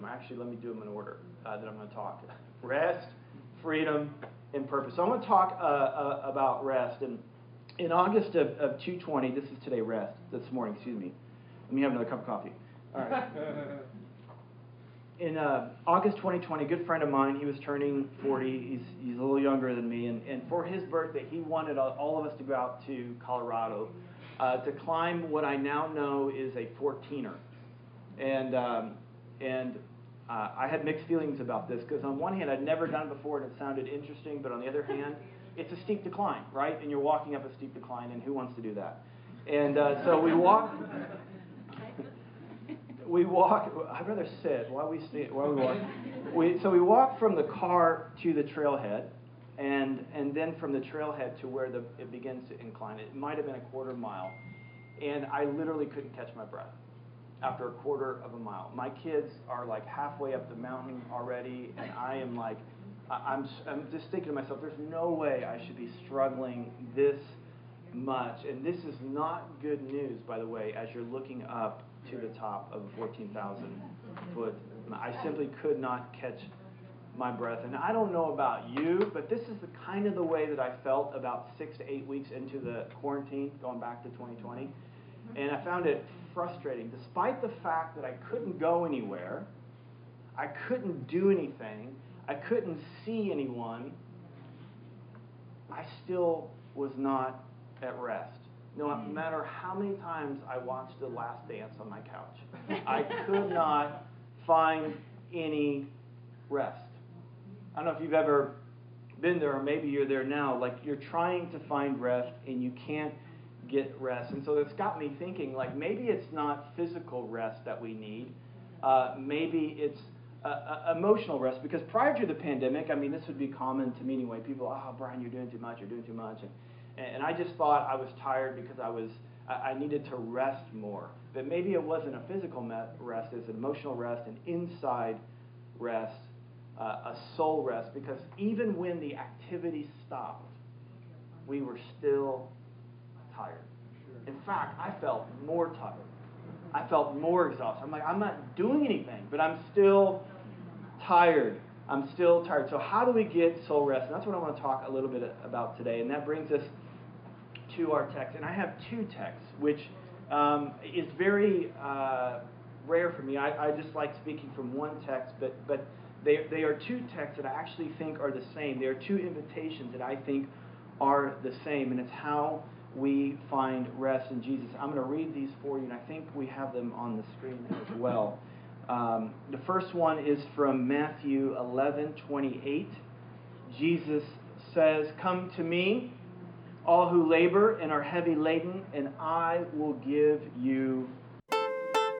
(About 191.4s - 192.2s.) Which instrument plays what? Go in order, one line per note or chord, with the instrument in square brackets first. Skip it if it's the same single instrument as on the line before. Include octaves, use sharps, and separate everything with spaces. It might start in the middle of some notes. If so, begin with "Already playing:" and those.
[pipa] A4 [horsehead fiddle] C5
[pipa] A4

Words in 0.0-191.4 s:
Actually, let me do them in order uh, that I'm going to talk. Rest, freedom, and purpose. So I'm going to talk uh, uh, about rest. And in August of, of 220, this is today rest, this morning, excuse me. Let me have another cup of coffee. All right. in uh, August 2020, a good friend of mine, he was turning 40. He's, he's a little younger than me. And, and for his birthday, he wanted all of us to go out to Colorado uh, to climb what I now know is a 14er. And, um, and uh, I had mixed feelings about this because, on one hand, I'd never done it before and it sounded interesting, but on the other hand, it's a steep decline, right? And you're walking up a steep decline, and who wants to do that? And uh, so we walk. we walk. I'd rather sit. Why we stay? Why we walk? We, so we walk from the car to the trailhead, and and then from the trailhead to where the it begins to incline. It might have been a quarter mile, and I literally couldn't catch my breath after a quarter of a mile. My kids are like halfway up the mountain already, and I am like, I'm I'm just thinking to myself, there's no way I should be struggling this much. And this is not good news, by the way, as you're looking up to the top of a 14,000 foot. I simply could not catch my breath. And I don't know about you, but this is the kind of the way that I felt about six to eight weeks into the quarantine, going back to 2020. And I found it frustrating, despite the fact that I couldn't go anywhere, I couldn't do anything, I couldn't see anyone. I still was not at rest. No mm. matter how many times I watched The Last Dance on my couch, I could not find any rest. I don't know if you've ever been there, or maybe you're there now. Like you're trying to find rest and you can't get rest. And so that's got me thinking like maybe it's not physical rest that we need. Uh, maybe it's uh, emotional rest because prior to the pandemic, I mean, this would be common to me anyway. People, oh, Bryan, you're doing too much. You're doing too much. And and I just thought I was tired because I was I needed to rest more. But maybe it wasn't a physical rest; it's an emotional rest, an inside rest, uh, a soul rest. Because even when the activity stopped, we were still tired. In fact, I felt more tired. I felt more exhausted. I'm like, I'm not doing anything, but I'm still tired. I'm still tired. So, how do we get soul rest? And that's what I want to talk a little bit about today. And that brings us to our text, and I have two texts, which um, is very uh, rare for me. I, I, just like speaking from one text, but but they they are two texts that I actually think are the same. They are two invitations that I think are the same, and it's how we find rest in Jesus. I'm going to read these for you, and I think we have them on the screen as well. Um, the first one is from Matthew 11:28. Jesus says, "Come to me." all who labor and are heavy laden, and I will give you